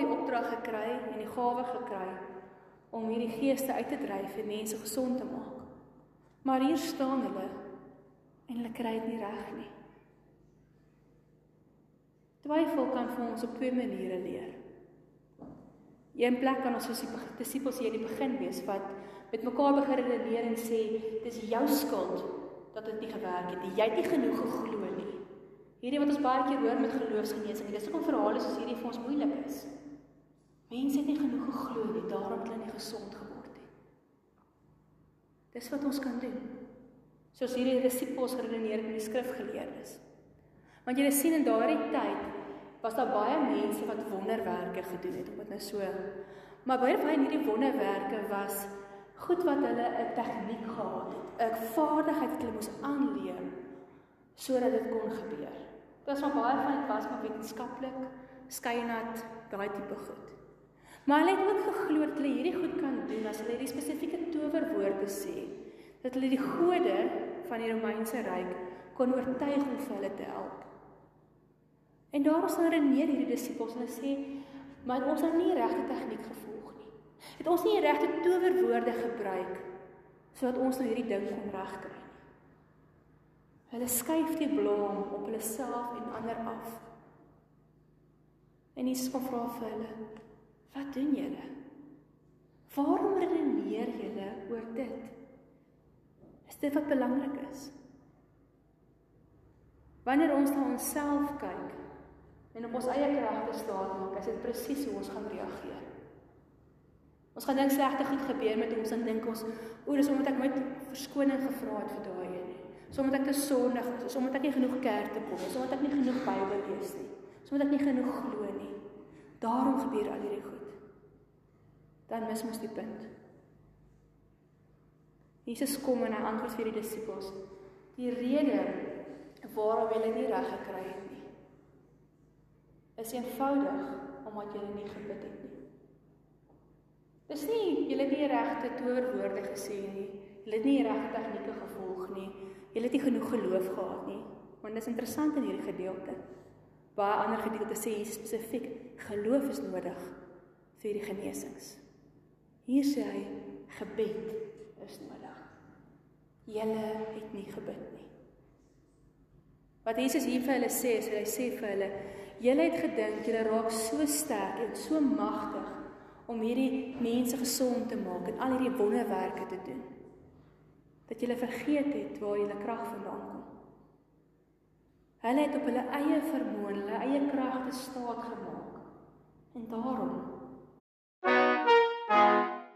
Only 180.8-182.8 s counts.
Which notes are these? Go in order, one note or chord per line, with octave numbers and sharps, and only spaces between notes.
B3 D#4 F#4 C#5
A#4
G#3 B3 F4 G#4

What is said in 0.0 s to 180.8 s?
die opdrag gekry en die gawe gekry om hierdie geeste uit te dryf en mense gesond te maak. Maar hier staan hulle en hulle kry dit nie reg nie. Twyfel kan vir ons op twee maniere leer. Een plek kan ons soos die disippels hier in die begin wees wat met mekaar begin redeneer en sê dis jou skuld dat dit nie gewerk het nie. Jy het nie genoeg geglo nie. Hierdie wat ons baie keer hoor met geloofsgenesing, dis hoekom verhale soos hierdie vir ons moeilik is. Mense het nie genoeg geglo nie, daarom het hulle nie gesond geword nie. Dis wat ons kan doen. Soos hierdie disippels geredeneer in die skrifgeleerdes. Want jy sien in daardie tyd was daar baie mense wat wonderwerke gedoen het, om dit nou so. Maar baie van hierdie wonderwerke was goed wat hulle 'n tegniek gehad het, 'n vaardigheid wat hulle moes aanleer sodat dit kon gebeur. Dit was maar baie van dit was maar wetenskaplik, skynat, daai tipe goed. Maar hulle het ook geglo dat hulle hierdie goed kan doen as hulle hierdie spesifieke towerwoorde sê, dat hulle die gode van die Romeinse ryk kon oortuig om vir hulle te help. En daarom staan redeneer hierdie disippels en hulle sê, maar ons het nie regte tegniek gevolg nie. Het ons nie regte towerwoorde gebruik sodat ons nou hierdie ding kon regkry nie. Hulle skuif die blom op hulle self en ander af. En Jesus kom vra vir hulle: "Wat doen julle? Waarom redeneer julle oor dit? Is dit wat belangrik is?" Wanneer ons na onsself kyk en op ons eie kragte staan maak, is dit presies hoe ons gaan reageer. Ons gaan dink slegte goed gebeur met ons en dink ons, "O, dis omdat ek nooit verskoning gevra het vir daai een nie." Sommige ek te sondig is, sommige ek nie genoeg kerk te kom sommige ek nie genoeg Bybel lees nie. Sommige ek nie genoeg glo nie. Daarom gebeur al hierdie goed. Dan mis ons die punt. Jesus kom en hy antwoord vir die disippels. Die rede waarom hulle nie reg gekry het nie is eenvoudig omdat hulle nie gebid het nie. Dis nie julle nie regte toorwoorde gesê nie. Julle het nie regte tegnieke gevolg nie. Julle het nie genoeg geloof gehad nie. Want dit is interessant in hierdie gedeelte. Baie ander gedeeltes sê Jesus spesifiek geloof is nodig vir die genesings. Hier sê hy gebed is nodig. Julle het nie gebid nie. Wat Jesus hier vir hulle sê, is hy sê vir hulle, julle het gedink julle raak so sterk en so magtig om hierdie mense gesond te maak en al hierdie wonderwerke te doen. Dat julle vergeet het waar julle krag vandaan kom. Hulle het op hulle eie vermoë, hulle eie kragte staat gemaak. En daarom